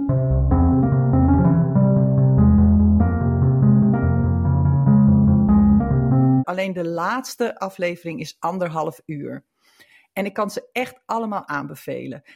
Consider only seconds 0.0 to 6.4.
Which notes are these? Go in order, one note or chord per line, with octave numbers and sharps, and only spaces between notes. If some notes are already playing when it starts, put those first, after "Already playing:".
Already playing: C#4
C3
C2
E2 C4
C3
A#3
C3
E2 C4
C#4
C3 F3
E3
C3
C3 G3
C3
C3
E2 G#3
E2
E2
F2 A#3
C3
C3
C3 G#3
C3
A#3
F2
F2
C#3
C#3
C#3 G#3
F2
F2
C#2 G#3
C#2
A#3
C3
C3 C4